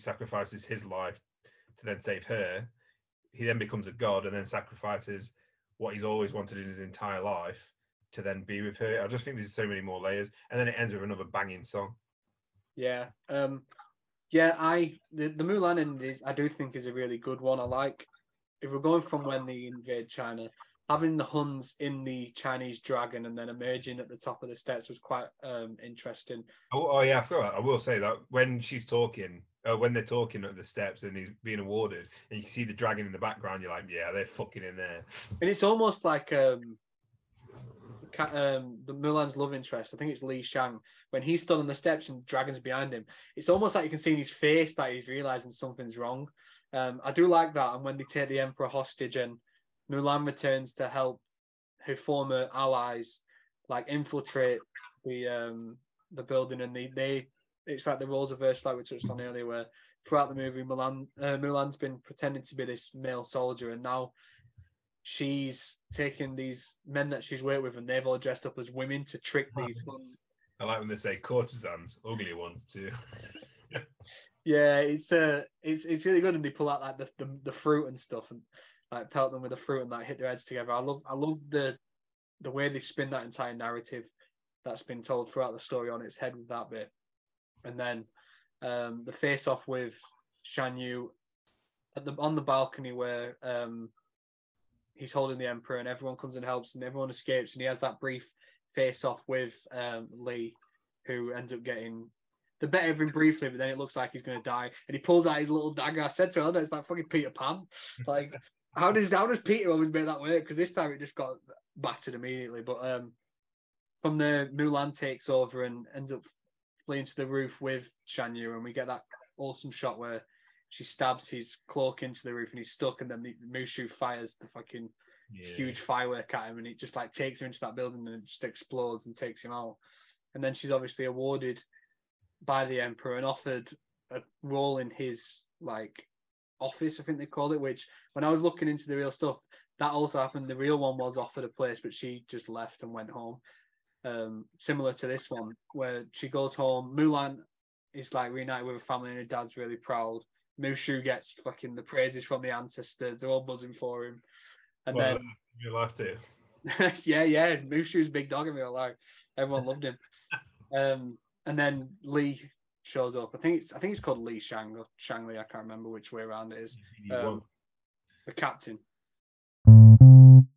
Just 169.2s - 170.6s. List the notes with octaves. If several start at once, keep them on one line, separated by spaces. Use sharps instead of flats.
A2
C3